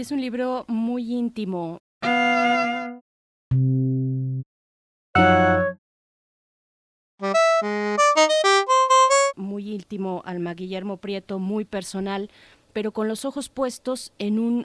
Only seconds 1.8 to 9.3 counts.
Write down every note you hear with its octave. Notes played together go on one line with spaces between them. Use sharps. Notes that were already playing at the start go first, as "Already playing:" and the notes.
B3 F5
C3
F#2 F3 F#3 D#4 C#5 F#5 E6 F#6
G3
E5
G#3
D5
D#4
D#5
G4
C5
C5
C#5